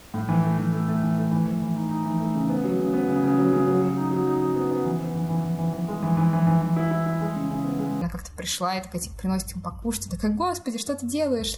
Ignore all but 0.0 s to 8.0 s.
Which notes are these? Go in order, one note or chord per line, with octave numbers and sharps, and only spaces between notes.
A2
E3
A3
E3
A3
A3
E3
A3
E3
E3
E3
D#4
D#4
E3
A3
C#3
B3
F#3
C#3
B3
C#3
C#3
F#3
C#3
F#3
F#3
D#4
F#3
D#4
F#3
B3
B3
E3
B3
E3
E3
E3
E3
E3
G#3
E3
E3
E3
E3
E3
E4
E4
E4
G#3
C#3
C#3
B3
G#3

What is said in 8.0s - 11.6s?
Она как-то пришла и такая, типа, приносит ему покушать. И такая, господи, что ты делаешь?